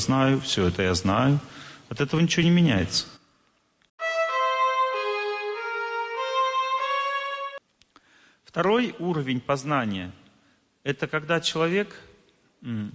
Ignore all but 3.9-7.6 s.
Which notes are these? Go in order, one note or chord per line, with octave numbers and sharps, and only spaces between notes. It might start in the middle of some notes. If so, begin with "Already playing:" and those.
E5
C5
G#4
A#4
C5
C#5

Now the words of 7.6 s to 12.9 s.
Второй уровень познания– это когда человек